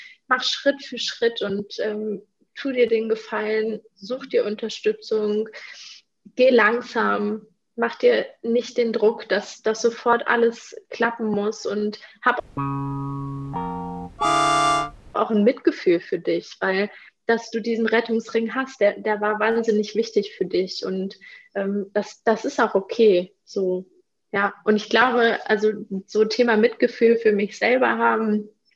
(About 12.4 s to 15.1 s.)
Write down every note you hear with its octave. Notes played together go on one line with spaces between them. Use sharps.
C#3
F2 A#4
D3 E4 G#4 F5 D6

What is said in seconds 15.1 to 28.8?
auch ein Mitgefühl für dich, weil dass du diesen Rettungsring hast, der, der war wahnsinnig wichtig für dich und ähm, das, das ist auch okay. So, ja. Und ich glaube, also so Thema Mitgefühl für mich selber haben,